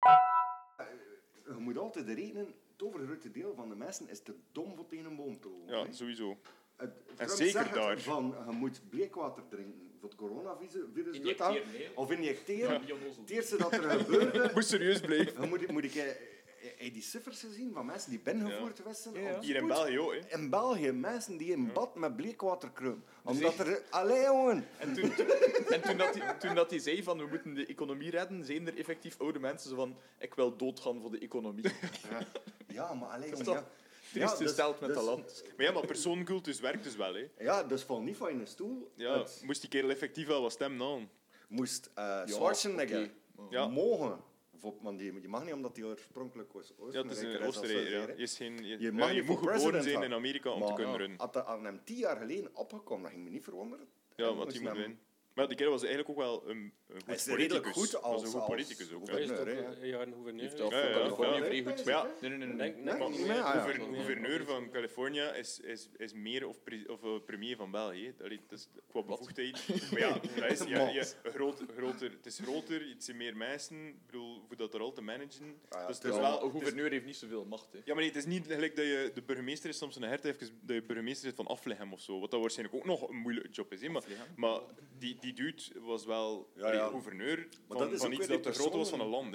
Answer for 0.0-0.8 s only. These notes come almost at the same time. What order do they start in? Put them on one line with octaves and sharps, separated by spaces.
B5 F#5 E6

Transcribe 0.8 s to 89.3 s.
je moet altijd rekenen, het overgrote deel van de mensen is te dom voor tegen een boom te lopen. Ja, sowieso. Het- En zeker zegt daar. Van, je moet bleekwater drinken voor het coronavirus Injecteren, nee. Of injecteren. Ja. Die. Het eerste dat er gebeurde... Moet serieus blijven. je moet, moet ik, heb je die cijfers gezien van mensen die binnengevoerd geweest zijn? Ja, ja. op Hier in? België ook, hè. In België, mensen die in bad met bleekwater kruipen. Omdat er... Allee, jongen. En toen, en toen, dat hij, toen dat hij zei van we moeten de economie redden, zijn er effectief oude mensen zo van ik wil doodgaan voor de economie. Ja, maar alleen Ja. triest dus- gesteld met dus- dat land. Maar ja, maar persooncultus werkt dus wel, hè. Ja, dus val niet van in een stoel. Ja, Het moest die kerel effectief wel wat stemmen aan. moest eh Schwarzenegger oké. Ja. mogen. Want die, je mag niet omdat hij oorspronkelijk was Ja, het is een Oostenrijker. Ja. Je, is geen, je, mag je moet geboren zijn in Amerika om te Maar, kunnen ja, runnen. Had dat aan hem tien jaar geleden opgekomen, dat ging me niet verwonderen. Ja, moest die moet winnen. Maar die kerel was eigenlijk ook wel een, een Hij goed is redelijk politicus. goed als- was een goed politicus ook. Hij hè. is toch een jaar een gouverneur. Heeft al Ja, ja, Californië ja. vrij goed. Maar ja, Nee, nee, nee. nee. Niet meer, ja. Gouver- gouverneur van California is, is, is meer of, pre- of eh, premier van België. hè. Allee, het is qua bevoegdheid. Maar ja, dat is, ja, ja, groot, groter, het is groter, het zijn meer mensen. Ik bedoel, voor dat er al te managen. Ah ja, dus het is wel, een het is- gouverneur heeft niet zoveel macht. Hè. ja, maar nee, het is niet gelijk dat je de burgemeester is soms een hert even dat je burgemeester is van Aflegem of zo. Wat dat waarschijnlijk ook nog een moeilijke job is. Hè. Maar, maar die, die dude was wel Ja, ja. gouverneur Maar van, dat is van iets dat te groot was van een land.